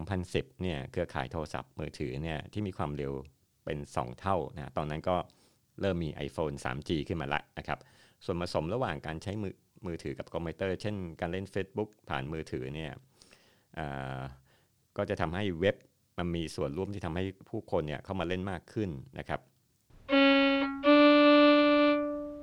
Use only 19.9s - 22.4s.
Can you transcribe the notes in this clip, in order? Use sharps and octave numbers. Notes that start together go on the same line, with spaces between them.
C#4
D4